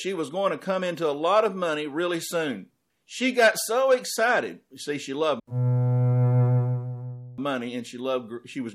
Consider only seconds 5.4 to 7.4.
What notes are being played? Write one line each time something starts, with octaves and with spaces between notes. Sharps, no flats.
B2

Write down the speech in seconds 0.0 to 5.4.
she was going to come into a lot of money really soon. She got so excited. You see, she loved